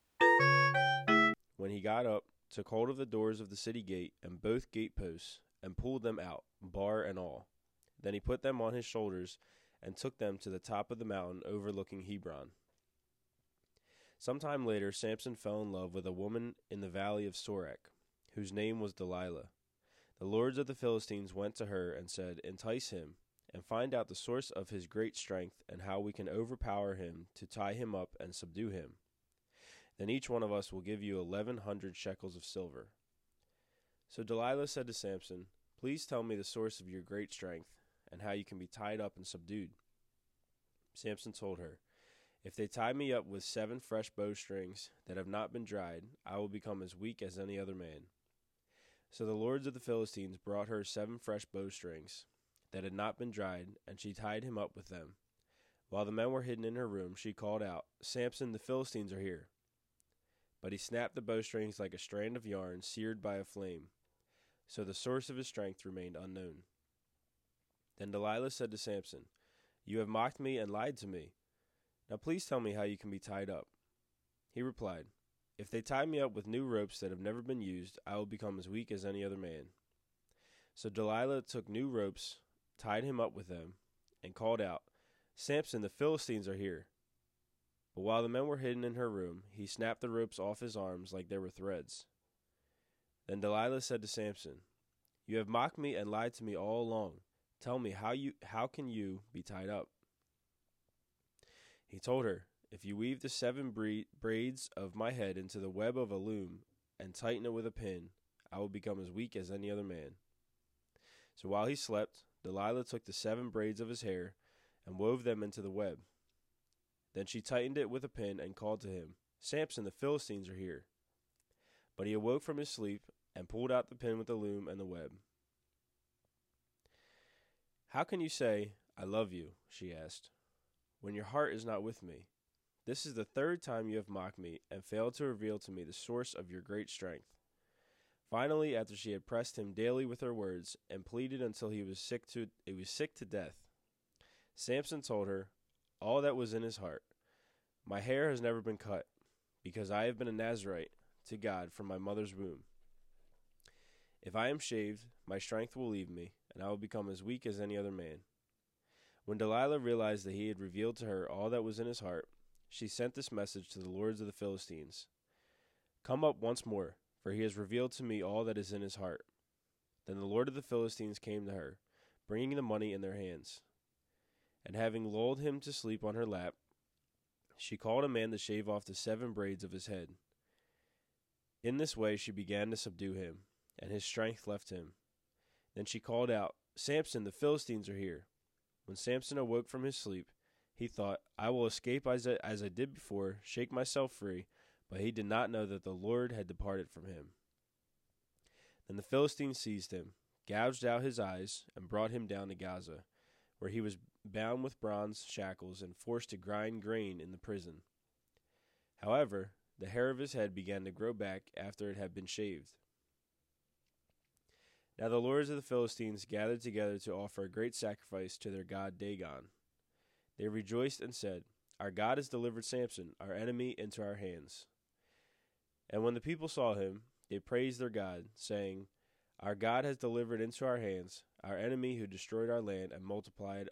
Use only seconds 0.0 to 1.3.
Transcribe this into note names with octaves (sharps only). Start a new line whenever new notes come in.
F4 A4 B4 A#5
C#3 C#5
C#5 G5
A3 E4 G#4 E5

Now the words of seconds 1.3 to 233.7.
When he got up, took hold of the doors of the city gate and both gate posts, and pulled them out, bar and all. Then he put them on his shoulders and took them to the top of the mountain overlooking Hebron. Some time later, Samson fell in love with a woman in the valley of Sorek, whose name was Delilah. The lords of the Philistines went to her and said, Entice him, and find out the source of his great strength, and how we can overpower him to tie him up and subdue him. Then each one of us will give you eleven hundred shekels of silver. So Delilah said to Samson, Please tell me the source of your great strength, and how you can be tied up and subdued. Samson told her, If they tie me up with seven fresh bowstrings that have not been dried, I will become as weak as any other man. So the lords of the Philistines brought her seven fresh bowstrings that had not been dried, and she tied him up with them. While the men were hidden in her room, she called out, Samson, the Philistines are here. But he snapped the bowstrings like a strand of yarn seared by a flame. So the source of his strength remained unknown. Then Delilah said to Samson, You have mocked me and lied to me. Now please tell me how you can be tied up. He replied, If they tie me up with new ropes that have never been used, I will become as weak as any other man. So Delilah took new ropes, tied him up with them, and called out, Samson, the Philistines are here. But while the men were hidden in her room, he snapped the ropes off his arms like they were threads. Then Delilah said to Samson, You have mocked me and lied to me all along. Tell me how you how can you be tied up? He told her, If you weave the seven braids of my head into the web of a loom and tighten it with a pin, I will become as weak as any other man. So while he slept, Delilah took the seven braids of his hair and wove them into the web. Then she tightened it with a pin and called to him, Samson, the Philistines are here. But he awoke from his sleep and pulled out the pin with the loom and the web. How can you say, I love you? she asked, when your heart is not with me. This is the third time you have mocked me and failed to reveal to me the source of your great strength. Finally, after she had pressed him daily with her words and pleaded until he was sick to he was sick to death, Samson told her all that was in his heart. My hair has never been cut, because I have been a Nazirite to God from my mother's womb. If I am shaved, my strength will leave me, and I will become as weak as any other man. When Delilah realized that he had revealed to her all that was in his heart, she sent this message to the lords of the Philistines Come up once more, for he has revealed to me all that is in his heart. Then the lord of the Philistines came to her, bringing the money in their hands. And having lulled him to sleep on her lap, she called a man to shave off the seven braids of his head. In this way she began to subdue him, and his strength left him. Then she called out, Samson, the Philistines are here. When Samson awoke from his sleep, he thought, I will escape as I, as I did before, shake myself free, but he did not know that the Lord had departed from him. Then the Philistines seized him, gouged out his eyes, and brought him down to Gaza, where he was bound with bronze shackles and forced to grind grain in the prison. However, the hair of his head began to grow back after it had been shaved. Now the lords of the Philistines gathered together to offer a great sacrifice to their god Dagon. They rejoiced and said, Our God has delivered Samson, our enemy, into our hands. And when the people saw him, they praised their God, saying, Our God has delivered into our hands our enemy who destroyed our land and multiplied